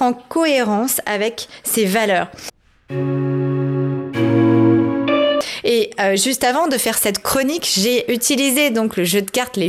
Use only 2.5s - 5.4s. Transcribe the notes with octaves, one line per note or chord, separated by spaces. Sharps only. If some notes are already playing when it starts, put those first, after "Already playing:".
C#3 F#4
A#2 C#4 E4
C#4
D5